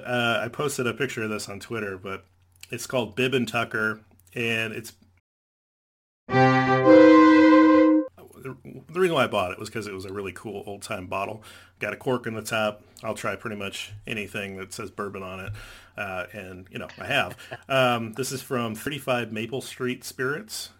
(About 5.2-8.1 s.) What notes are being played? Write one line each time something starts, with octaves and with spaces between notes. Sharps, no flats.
C3 G4
D#4 B4 C5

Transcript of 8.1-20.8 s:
the reason why I bought it was because it was a really cool old time bottle. Got a cork in the top. I'll try pretty much anything that says bourbon on it, uh, and you know I have. Um, this is from 35 Maple Street Spirits.